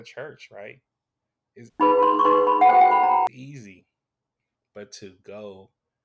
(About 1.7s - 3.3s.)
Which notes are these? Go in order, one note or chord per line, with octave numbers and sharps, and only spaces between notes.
D#4 G#4 B4 B5
C6
C#6
D#4 G#4 B4 C6
B5
F#5
F#4 A4 C5 G5
G5
B5
A#5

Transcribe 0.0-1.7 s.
church, right? It's